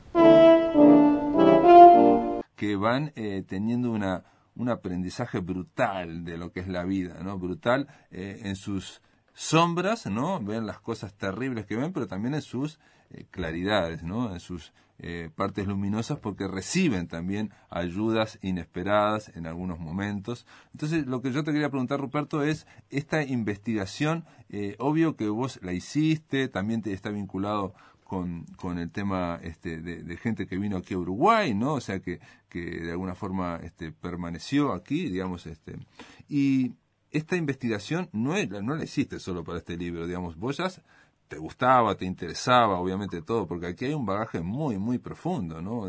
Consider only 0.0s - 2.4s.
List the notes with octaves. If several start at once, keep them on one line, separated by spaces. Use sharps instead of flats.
E2 D3 A3 E4
C#3 E3 A#3 D4
F2 C#3 E3 G3 E4
F4
A#2 G3 A#3 D4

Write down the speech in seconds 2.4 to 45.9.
que van eh, teniendo una, un aprendizaje brutal de lo que es la vida, ¿no? Brutal en sus sombras, ¿no? Ven las cosas terribles que ven, pero también en sus claridades, ¿no? En sus eh, partes luminosas porque reciben también ayudas inesperadas en algunos momentos. Entonces, lo que yo te quería preguntar, Ruperto, es esta investigación, eh, obvio que vos la hiciste, también te está vinculado con, con el tema este, de, gente que vino aquí a Uruguay, ¿no? O sea, que, que de alguna forma este, permaneció aquí, digamos, este, y esta investigación no, no la hiciste solo para este libro, digamos, vos ya te gustaba, te interesaba, obviamente todo, porque aquí hay un bagaje muy, muy profundo, ¿no?